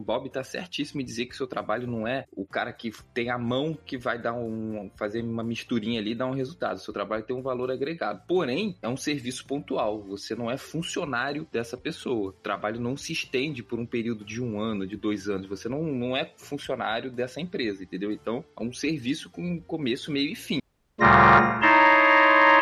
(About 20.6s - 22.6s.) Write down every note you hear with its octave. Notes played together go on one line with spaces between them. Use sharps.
D2 A#2 C#3 G3 F4 A#6
D#4 E4 C#5 A5 A#5 C6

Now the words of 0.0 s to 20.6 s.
Bob está certíssimo em dizer que seu trabalho não é o cara que tem a mão que vai dar um fazer uma misturinha ali e dar um resultado. Seu trabalho tem um valor agregado. Porém, é um serviço pontual. Você não é funcionário dessa pessoa. O trabalho não se estende por um período de um ano, de dois anos. Você não, não é funcionário dessa empresa, entendeu? Então, é um serviço com começo, meio e fim.